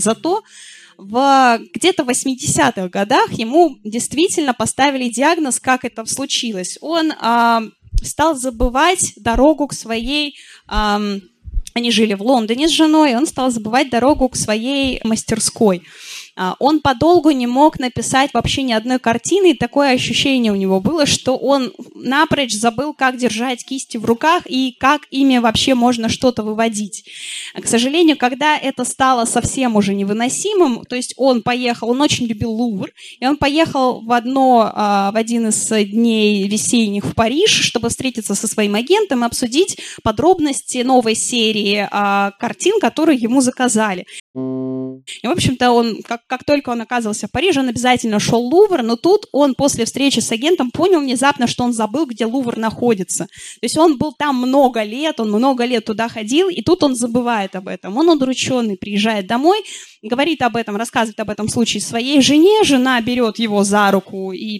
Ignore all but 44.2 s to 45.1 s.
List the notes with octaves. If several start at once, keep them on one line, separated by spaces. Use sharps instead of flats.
C3